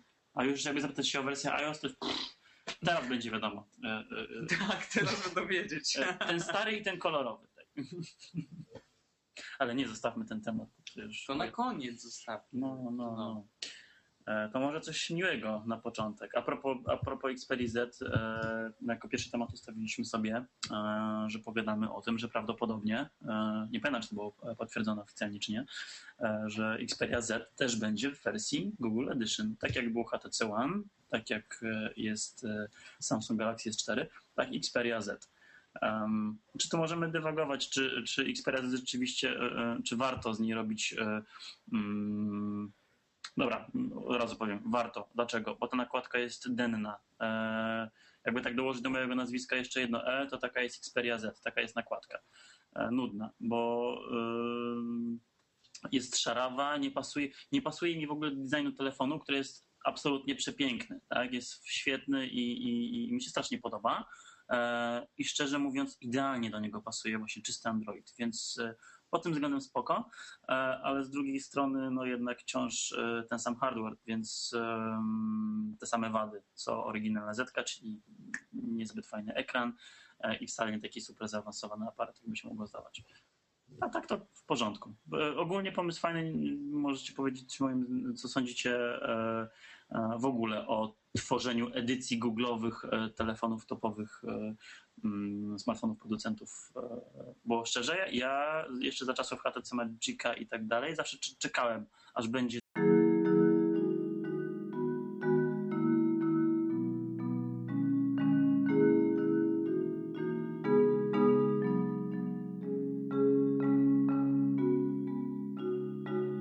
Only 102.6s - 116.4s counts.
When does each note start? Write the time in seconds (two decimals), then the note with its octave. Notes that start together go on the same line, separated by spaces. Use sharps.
102.76 D#3 F#3 A#3 E4 G#4
103.25 D#3 F#3 A#3 E4 G#4
103.74 D#3 G#3 D#4 F#4
104.24 D#3 G#3 D#4 F#4
104.73 D#3 G#3 B3 F#4
105.22 D#3 G#3 B3 F#4
105.71 D#3 A#3 E4
106.21 D#3 A#3 E4
106.70 B2 F#3 B3
107.19 B2 F#3 B3
107.68 D#3 G#3 C#4
108.18 D#3 G#3 C#4
108.66 D#3 A#3 E4 G#4
109.16 D#3 A#3 E4 G#4
109.66 E3 A#3 D#4 F#4
110.15 E3 A#3 D#4 F#4
110.64 C#3 G#3 B3 D#4 G#4
111.13 C#3 G#3 B3 D#4 G#4
111.62 F#3 B3 D#4
112.12 F#3 B3 D#4
112.61 C#3 G#3 C#4 G#4
113.11 C#3 G#3 C#4 G#4
113.60 C#3 G#3 C#4
114.09 C#3 G#3 C#4
114.58 G#3 B3 F#4
115.07 G#3 B3 F#4
115.57 C#3 G#3 D#4 F#4
116.06 C#3 G#3 D#4 F#4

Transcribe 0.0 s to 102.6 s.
A już jakby zapytać się o wersję iOS, to teraz będzie wiadomo. E, e, e, Tak, teraz będę wiedzieć. Ten stary i ten kolorowy. Tak. Ale nie zostawmy ten temat. To już... To na koniec zostaw. No, no, no. E, to może coś miłego na początek. A propos, a propos Xperia Z, e, jako pierwszy temat ustawiliśmy sobie, e, że pogadamy o tym, że prawdopodobnie, nie pamiętam czy to było potwierdzone oficjalnie czy nie, że Xperia Z też będzie w wersji Google Edition. Tak jak było HTC One, tak jak jest Samsung Galaxy S4, tak Xperia Z. Um, czy to możemy dywagować, czy, czy Xperia Z rzeczywiście, czy warto z niej robić um, Dobra, od razu powiem, warto. Dlaczego? Bo ta nakładka jest denna. E, jakby tak dołożyć do mojego nazwiska jeszcze jedno E, to taka jest Xperia Z, taka jest nakładka. E, nudna, bo e, jest szarawa, nie pasuje, nie pasuje mi w ogóle designu telefonu, który jest absolutnie przepiękny. Tak? Jest świetny i, i, i mi się strasznie podoba. I szczerze mówiąc, idealnie do niego pasuje właśnie czysty Android, więc pod tym względem spoko, e, ale z drugiej strony no jednak wciąż e, ten sam hardware, więc te same wady co oryginalna Z, czyli niezbyt fajny ekran e, i wcale nie taki super zaawansowany aparat, jakby się mogło zdawać. A tak to w porządku. Ogólnie pomysł fajny. Możecie powiedzieć moim, co sądzicie w ogóle o tworzeniu edycji googlowych telefonów topowych Mm, smartfonów producentów. E, bo szczerze, ja jeszcze za czasów HTC Magica i tak dalej zawsze czekałem, aż będzie